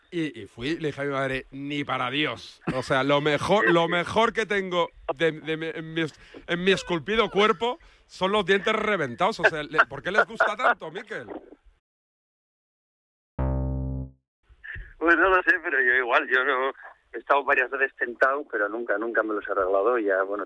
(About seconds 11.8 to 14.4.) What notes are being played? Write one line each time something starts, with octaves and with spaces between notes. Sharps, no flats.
C2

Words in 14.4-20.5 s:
Pues no lo sé, pero yo igual, yo no he estado varias veces tentado, pero nunca, nunca me los he arreglado y ya, bueno,